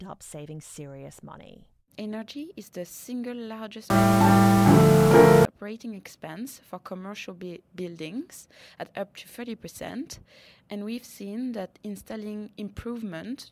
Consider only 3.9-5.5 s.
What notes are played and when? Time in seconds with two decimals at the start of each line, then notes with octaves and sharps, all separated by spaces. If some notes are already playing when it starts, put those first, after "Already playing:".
Already playing: A2 G3
4.20 A2 G3 A5
4.66 D2 D3 F3 A3
5.10 D2 D3 F3 A3 A#4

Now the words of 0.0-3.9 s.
up saving serious money energy is the single largest